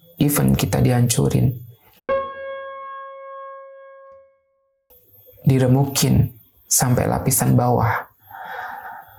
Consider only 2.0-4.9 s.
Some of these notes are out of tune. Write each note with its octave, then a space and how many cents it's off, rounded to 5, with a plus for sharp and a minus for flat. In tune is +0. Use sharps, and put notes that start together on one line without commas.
C#5 -35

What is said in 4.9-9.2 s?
diremukin sampai lapisan bawah.